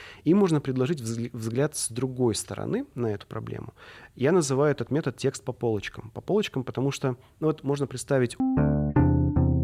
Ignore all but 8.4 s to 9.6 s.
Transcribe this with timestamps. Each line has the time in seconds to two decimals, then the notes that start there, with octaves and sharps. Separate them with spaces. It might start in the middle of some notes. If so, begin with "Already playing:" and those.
Already playing: C4
8.57 D2 D3
8.96 E2 C3 D4
9.36 E2 C3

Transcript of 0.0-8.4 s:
им можно предложить взгляд с другой стороны на эту проблему. Я называю этот метод текст по полочкам. По полочкам, потому что ну вот можно представить